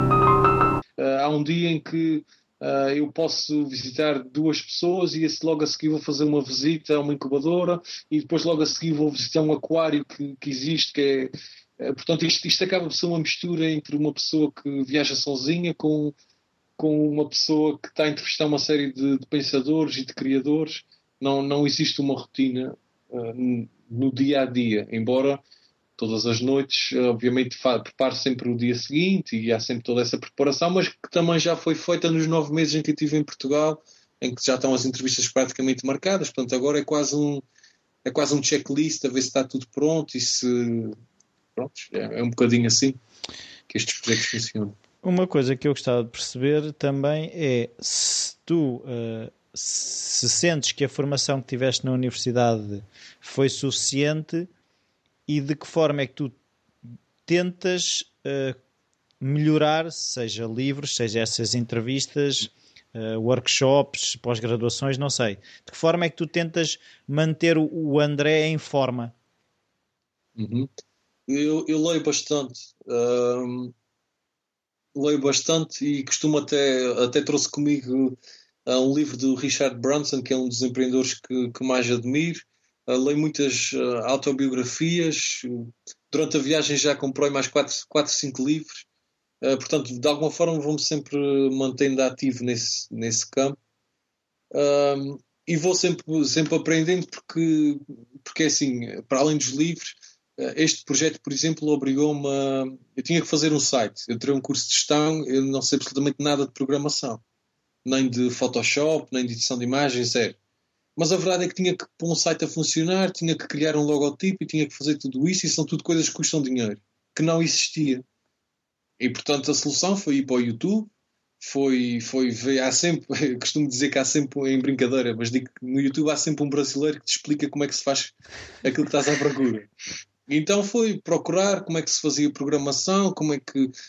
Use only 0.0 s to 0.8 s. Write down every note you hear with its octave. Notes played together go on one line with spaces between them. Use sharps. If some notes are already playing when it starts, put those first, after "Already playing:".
Already playing: C3 E3 G3 E6
D#6
D#6
C6
E6
E6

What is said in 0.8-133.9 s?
Uh, há um dia em que uh, eu posso visitar duas pessoas e esse logo a seguir vou fazer uma visita a uma incubadora e depois logo a seguir vou visitar um aquário que, que existe, que é, uh, portanto isto, isto acaba por ser uma mistura entre uma pessoa que viaja sozinha com, com uma pessoa que está a entrevistar uma série de, de pensadores e de criadores. Não, não existe uma rotina uh, no dia a dia, embora todas as noites, obviamente, preparo sempre o dia seguinte e há sempre toda essa preparação, mas que também já foi feita nos nove meses em que estive em Portugal, em que já estão as entrevistas praticamente marcadas, portanto agora é quase um é quase um checklist a ver se está tudo pronto e se pronto, é, é um bocadinho assim que estes projetos funcionam. Uma coisa que eu gostava de perceber também é se tu uh, se sentes que a formação que tiveste na universidade foi suficiente e de que forma é que tu tentas uh, melhorar, seja livros, seja essas entrevistas, uh, workshops, pós-graduações, não sei. De que forma é que tu tentas manter o, o André em forma? Uhum. Eu, eu leio bastante. Um, leio bastante e costumo até, até trouxe comigo uh, um livro do Richard Branson, que é um dos empreendedores que, que mais admiro. Uh, leio muitas uh, autobiografias. Durante a viagem já comprei mais 4, 4 5 livros. Uh, portanto, de alguma forma vou-me sempre mantendo ativo nesse, nesse campo. e vou sempre, sempre aprendendo porque, porque, assim, para além dos livros, este projeto, por exemplo, obrigou-me a. Eu tinha que fazer um site. Eu teria um curso de gestão, eu não sei absolutamente nada de programação, nem de Photoshop, nem de edição de imagens, zero. Mas a verdade é que tinha que pôr um site a funcionar, tinha que criar um logotipo e tinha que fazer tudo isso, e são tudo coisas que custam dinheiro, que não existia. E portanto a solução foi ir para o YouTube, foi, foi ver, há sempre, costumo dizer que há sempre, em brincadeira, mas digo que no YouTube há sempre um brasileiro que te explica como é que se faz aquilo que estás à procura. Então foi procurar como é que se fazia programação, como é que,